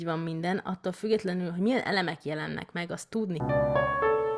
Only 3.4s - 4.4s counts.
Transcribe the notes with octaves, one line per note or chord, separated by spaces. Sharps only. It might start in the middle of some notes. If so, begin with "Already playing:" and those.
Already playing: C#2 B2
D5
C#5
A4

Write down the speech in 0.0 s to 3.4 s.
van minden, attól függetlenül, hogy milyen elemek jelennek meg, azt tudni